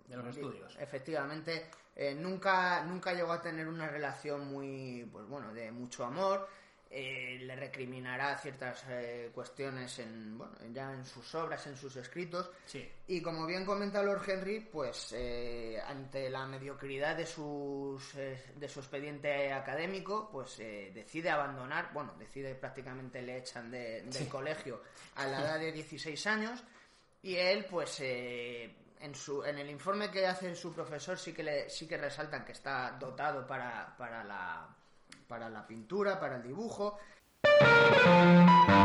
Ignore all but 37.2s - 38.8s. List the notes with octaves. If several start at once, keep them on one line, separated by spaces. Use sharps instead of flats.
D5
C#2 A#4
B4 C#5
F3
B5
G2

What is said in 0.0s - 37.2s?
De los estudios. Efectivamente, eh, nunca, nunca llegó a tener una relación muy, pues bueno, de mucho amor. Eh, le recriminará ciertas eh, cuestiones en, bueno, ya en sus obras, en sus escritos. Sí. Y como bien comenta Lord Henry, pues eh, ante la mediocridad de, sus, de su expediente académico, pues decide abandonar, bueno, decide prácticamente le echan de- del colegio a la edad de 16 años y él pues eh, en, su, en el informe que hace su profesor sí que, le, sí que resaltan que está dotado para, para la para la pintura, para el dibujo.